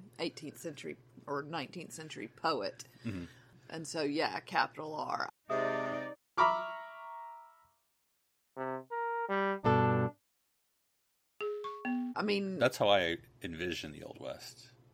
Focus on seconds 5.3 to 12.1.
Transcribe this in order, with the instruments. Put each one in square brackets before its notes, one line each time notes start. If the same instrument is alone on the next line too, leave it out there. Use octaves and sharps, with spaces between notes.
[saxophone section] C3 G#3 [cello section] D#4 D5 [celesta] E5 D#6
[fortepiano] E5 A#5 B5 C#6 D6 F6
[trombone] C3
A#4
G3
[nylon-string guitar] G2 B2 A4 [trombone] D4
[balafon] G#4
C#6
B3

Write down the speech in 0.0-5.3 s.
18th century or 19th century poet. And so, yeah, capital R.